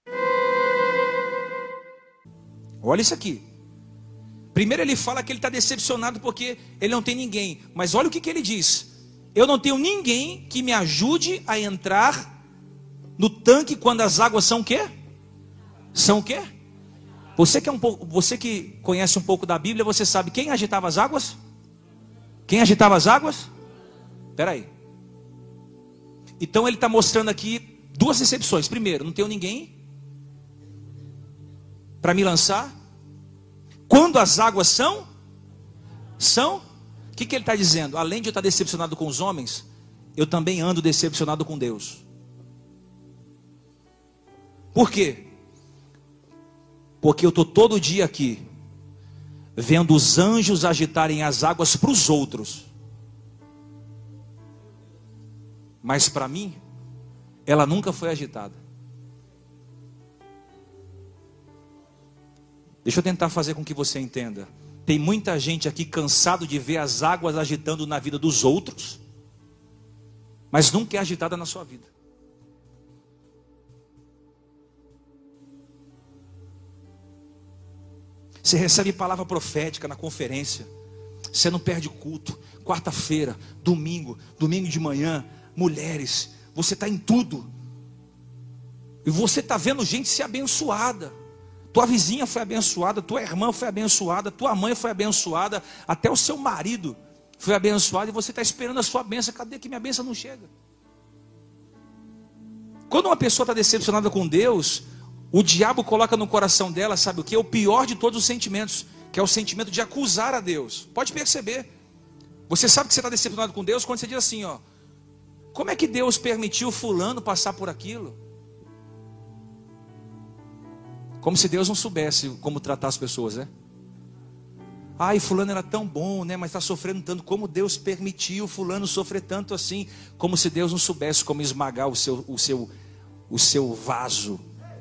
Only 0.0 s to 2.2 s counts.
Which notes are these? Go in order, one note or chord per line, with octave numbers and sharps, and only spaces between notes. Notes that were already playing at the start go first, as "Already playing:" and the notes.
B4 C5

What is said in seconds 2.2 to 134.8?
olha isso aqui. Primeiro ele fala que ele está decepcionado porque ele não tem ninguém. Mas olha o que, que ele diz: Eu não tenho ninguém que me ajude a entrar no tanque quando as águas são o quê? São o quê? Você que, é um pouco, você que conhece um pouco da Bíblia, você sabe quem agitava as águas? Quem agitava as águas? Espera aí. Então ele está mostrando aqui duas decepções. Primeiro, não tenho ninguém para me lançar. Quando as águas são, são, o que, que ele está dizendo? Além de eu estar decepcionado com os homens, eu também ando decepcionado com Deus. Por quê? Porque eu estou todo dia aqui, vendo os anjos agitarem as águas para os outros, mas para mim, ela nunca foi agitada. Deixa eu tentar fazer com que você entenda. Tem muita gente aqui cansado de ver as águas agitando na vida dos outros, mas nunca é agitada na sua vida. Você recebe palavra profética na conferência, você não perde culto. Quarta-feira, domingo, domingo de manhã, mulheres, você está em tudo, e você está vendo gente ser abençoada. Tua vizinha foi abençoada, tua irmã foi abençoada, tua mãe foi abençoada, até o seu marido foi abençoado e você está esperando a sua bênção. Cadê que minha bênção não chega? Quando uma pessoa está decepcionada com Deus, o diabo coloca no coração dela, sabe o que? O pior de todos os sentimentos, que é o sentimento de acusar a Deus. Pode perceber. Você sabe que você está decepcionado com Deus quando você diz assim, ó. Como é que Deus permitiu fulano passar por aquilo? Como se Deus não soubesse como tratar as pessoas, né? Ai, fulano era tão bom, né? Mas está sofrendo tanto. Como Deus permitiu fulano sofrer tanto assim? Como se Deus não soubesse como esmagar o seu, o seu, o seu vaso.